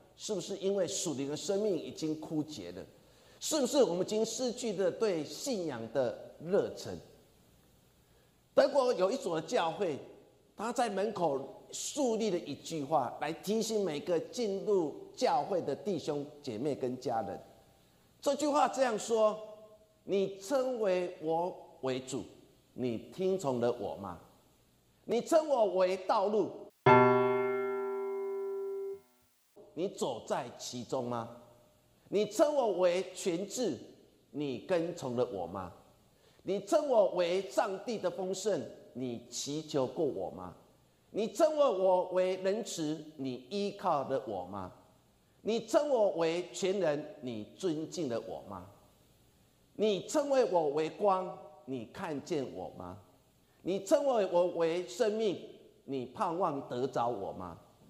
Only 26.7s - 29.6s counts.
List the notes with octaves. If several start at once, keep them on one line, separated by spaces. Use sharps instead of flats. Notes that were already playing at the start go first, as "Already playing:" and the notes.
B2 G4 A5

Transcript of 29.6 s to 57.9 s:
你走在其中吗？你称我为全智，你跟从了我吗？你称我为上帝的丰盛，你祈求过我吗？你称我我为仁慈，你依靠了我吗？你称我为全人，你尊敬了我吗？你称为我为光，你看见我吗？你称为我为生命，你盼望得着我吗？